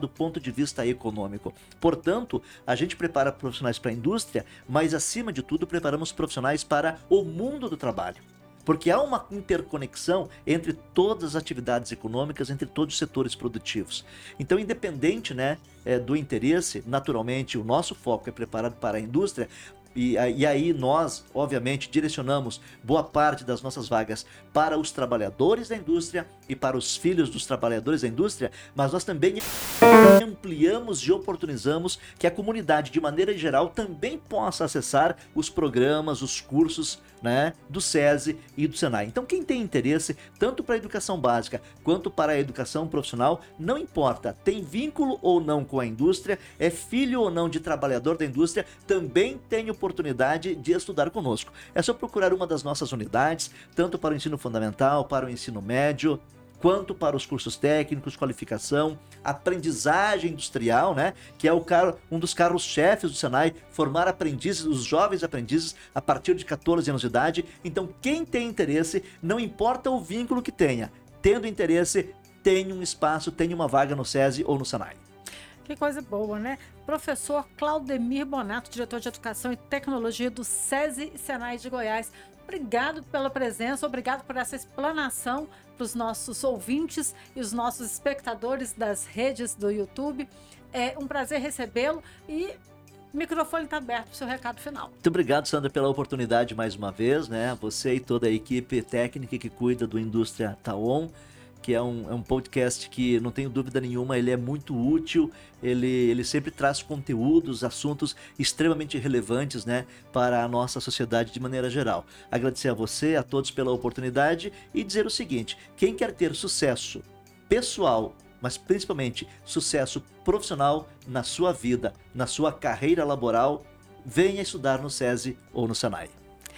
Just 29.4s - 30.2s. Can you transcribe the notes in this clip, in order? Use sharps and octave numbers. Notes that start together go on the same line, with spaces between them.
A#3
A3
G3